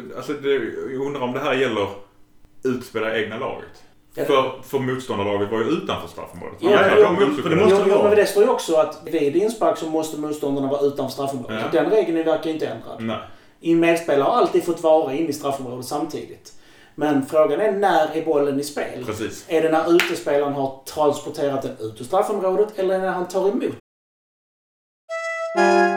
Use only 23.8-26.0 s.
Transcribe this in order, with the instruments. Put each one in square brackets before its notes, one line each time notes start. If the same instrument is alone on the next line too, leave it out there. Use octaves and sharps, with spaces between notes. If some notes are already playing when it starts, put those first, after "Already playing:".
[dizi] E5
[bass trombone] G3 [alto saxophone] F4 [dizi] G#5